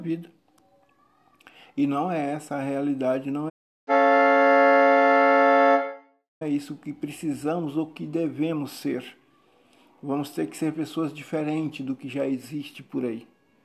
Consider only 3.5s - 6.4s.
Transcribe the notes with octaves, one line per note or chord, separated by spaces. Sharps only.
C#4 A4 F5